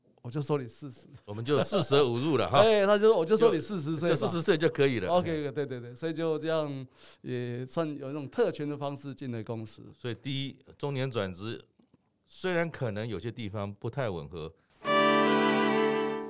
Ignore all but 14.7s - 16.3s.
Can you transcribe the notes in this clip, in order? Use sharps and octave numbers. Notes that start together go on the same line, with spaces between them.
D3 A3 E4 G4 D5
B4
A4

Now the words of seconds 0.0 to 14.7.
我就说你四十，我们就四舍五入了哈。哎，他就说我就说你四十岁，就四十岁就可以了。OK，对对对，所以就这样 也算有一种特权的方式进了公司。所以第一，中年转职虽然可能有些地方不太吻合，